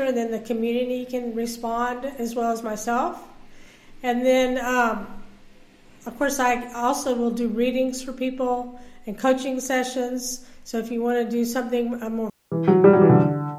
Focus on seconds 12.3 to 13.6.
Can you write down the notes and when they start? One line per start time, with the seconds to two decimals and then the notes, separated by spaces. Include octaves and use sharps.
12.52 E3
12.68 F#3
12.84 G3
12.93 F#3
13.02 E3
13.10 D3